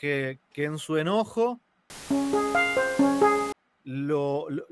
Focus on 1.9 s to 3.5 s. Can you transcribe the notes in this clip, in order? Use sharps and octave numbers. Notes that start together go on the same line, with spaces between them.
C#4
G#4
F5
C5
C#4
G#4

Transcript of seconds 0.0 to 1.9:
Que, en su enojo,